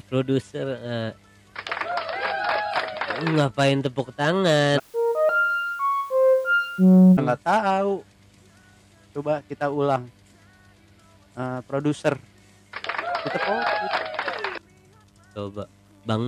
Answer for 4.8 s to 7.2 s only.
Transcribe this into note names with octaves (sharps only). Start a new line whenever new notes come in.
A#4
D#5
F6
C#6
C5
F6
F#3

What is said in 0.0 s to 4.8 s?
produser lu ngapain tepuk tangan?